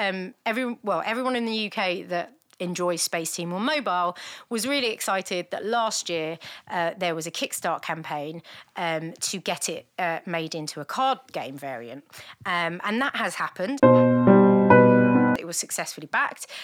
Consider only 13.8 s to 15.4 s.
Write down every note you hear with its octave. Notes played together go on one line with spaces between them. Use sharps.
B2 C5
G3
B2 B4
B3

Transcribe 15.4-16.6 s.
It was successfully backed.